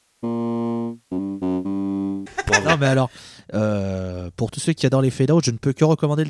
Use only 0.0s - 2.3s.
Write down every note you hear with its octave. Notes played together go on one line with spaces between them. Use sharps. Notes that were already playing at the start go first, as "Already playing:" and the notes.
A#2
F#2
G2
F#2
G2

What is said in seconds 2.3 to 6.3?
bravo. Non, mais alors, euh, pour tous ceux qui adorent les Fade Out, je ne peux que recommander le